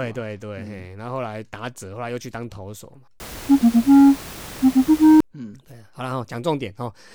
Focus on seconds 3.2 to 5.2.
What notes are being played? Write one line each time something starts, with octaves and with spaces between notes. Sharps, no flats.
C#4
A#3
A#3
C#4
C4
C4
D#4
D#4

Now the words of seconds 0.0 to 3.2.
对对对，然后后来打者，后来又去当投手嘛。